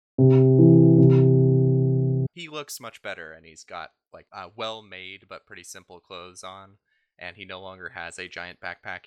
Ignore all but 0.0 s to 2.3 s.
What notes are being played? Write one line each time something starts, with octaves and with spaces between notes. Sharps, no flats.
C3
E3
C3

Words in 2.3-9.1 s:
he looks much better. And he's got like uh, well-made but pretty simple clothes on, and he no longer has a giant backpack.